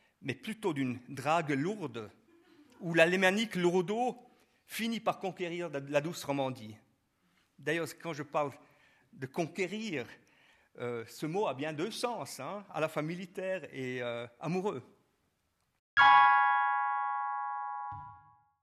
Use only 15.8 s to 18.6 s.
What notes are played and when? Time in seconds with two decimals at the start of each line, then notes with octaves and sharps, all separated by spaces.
15.97 G#5 B5 C#6 F6 G#6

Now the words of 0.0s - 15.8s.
mais plutôt d'une drague lourde, où l'alémanique lourdeau finit par conquérir la douce Romandie. D'ailleurs, quand je parle de conquérir, euh, ce mot a bien deux sens, hein, à la fois militaire et euh, amoureux.